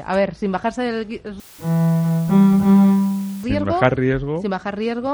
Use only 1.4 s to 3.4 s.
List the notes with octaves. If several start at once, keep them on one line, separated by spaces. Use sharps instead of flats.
E3
G3
G3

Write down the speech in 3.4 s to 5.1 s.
Sin bajar riesgo... Sin bajar riesgo...